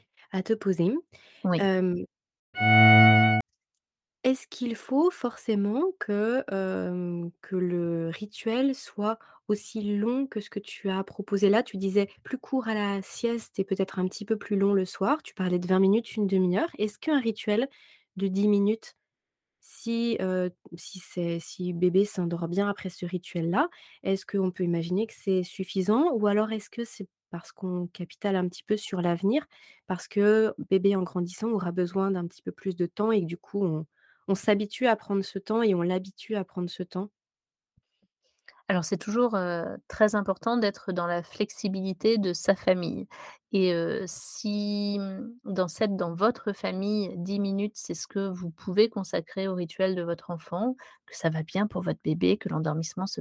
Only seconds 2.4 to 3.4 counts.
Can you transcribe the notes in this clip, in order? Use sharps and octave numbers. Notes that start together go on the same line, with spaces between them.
A2 F#5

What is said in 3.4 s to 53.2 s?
Est-ce qu'il faut forcément que, le rituel soit aussi long que ce que tu as proposé? Là? Tu disais plus court à la sieste et peut-être un petit peu plus long le soir. Tu parlais de 20 minutes, 1/2 heure. Est-ce qu'un rituel de 10 minutes, si bébé s'endort bien après ce rituel-là, est-ce qu'on peut imaginer que c'est suffisant? Ou alors est-ce que c'est parce qu'on capitale un petit peu sur l'avenir? Parce que bébé en grandissant aura besoin d'un petit peu plus de temps et que du coup on on s'habitue à prendre ce temps et on l'habitue à prendre ce temps? Alors c'est toujours, très important d'être dans la flexibilité de sa famille et si, mmh, dans cette dans votre famille, 10 minutes, c'est ce que vous pouvez consacrer au rituel de votre enfant, que ça va bien pour votre bébé, que l'endormissement se